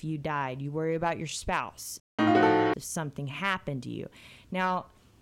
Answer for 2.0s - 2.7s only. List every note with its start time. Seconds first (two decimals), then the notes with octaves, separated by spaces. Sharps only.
2.19 A2 D#4
2.27 F4
2.35 F3 F#4
2.43 A4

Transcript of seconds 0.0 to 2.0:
you died. You worry about your spouse